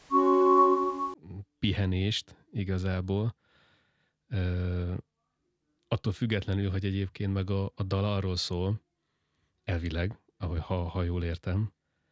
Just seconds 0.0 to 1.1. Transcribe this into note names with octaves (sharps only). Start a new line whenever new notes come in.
C#4 F#4 C6 C#6